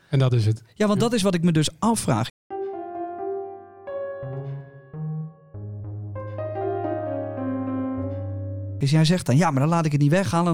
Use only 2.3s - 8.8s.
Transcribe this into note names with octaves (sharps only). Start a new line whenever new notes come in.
G4
F4
F4
G4
C#5
C3
C#3
D#3
G#2
G#2
G#2 C5
D#5
G4
F4
D#4
C#4
C4
C4
G2 C#4